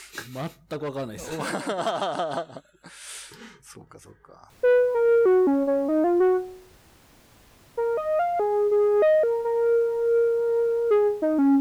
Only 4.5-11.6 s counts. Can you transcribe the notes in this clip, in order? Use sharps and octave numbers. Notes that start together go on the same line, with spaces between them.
B4
A#4
F#4
C#4
C#4
D#4
F4
F#4
A#4
D#5
F5
G#4
G#4
D#5
A#4
A#4
G#4
D#4
C#4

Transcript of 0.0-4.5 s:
全くわかんないです。そうか、そうか。